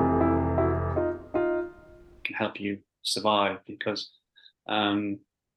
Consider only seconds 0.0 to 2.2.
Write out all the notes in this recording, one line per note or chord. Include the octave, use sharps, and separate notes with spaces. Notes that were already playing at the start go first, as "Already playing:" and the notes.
Already playing: F1 F2 C3 E3
E4
E4 F#4
D#4 F4
D#4 F4